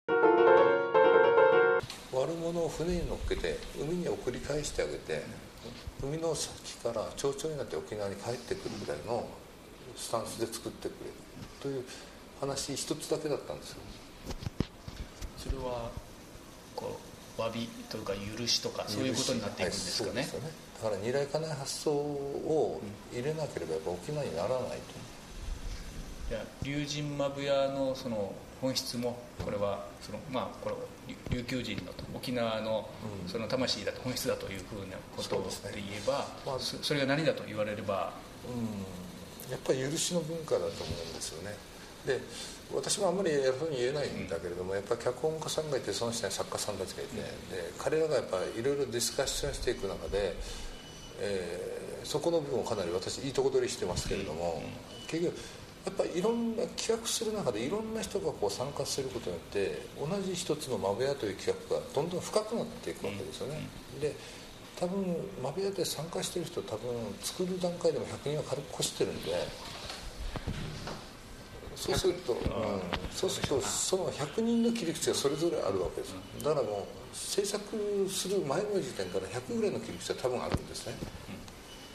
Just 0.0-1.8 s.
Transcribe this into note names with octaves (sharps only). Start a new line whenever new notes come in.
F#4 A#4
F4 A4
F#4 A#4
A4 C5
A#4 C#5
A4 C5
F#4 A#4
A4 C5
A#4 C#5
A4 C5
F#4 A#4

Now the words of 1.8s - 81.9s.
悪者を船に乗っけて海に送り返してあげて海の先から蝶々になって沖縄に帰ってくるぐらいのスタンスで作ってくれという話一つだけだったんですよ。それはこう詫びというか許しとかそういうことになっていくんですかね。はい、ね。だから二来家内発想を入れなければやっぱ沖縄にならないと。じゃあ龍神マブヤのその本質もこれはそのまあこれ琉球人の沖縄のその魂だと本質だというふうなことで言えば、まあ、それが何だと言われれば、うん、やっぱり許しの文化だと思うんですよね。で私もあんまり偉そうに言えないんだけれどもやっぱり脚本家さんがいてその下に作家さんたちがいて、で彼らがやっぱりいろいろディスカッションしていく中で、えー、そこの部分をかなり私いいとこ取りしてますけれども、結局やっぱりいろんな企画する中でいろんな人がこう参加することによって同じ一つのマブヤという企画がどんどん深くなっていくわけですよね、で多分 マブヤで参加してる人多分作る段階でも100人は軽く越してるんで。そうすると、うん、そうするとその100人の切り口がそれぞれあるわけです。だからもう制作する前の時点から100ぐらいの切り口は多分あるんですね、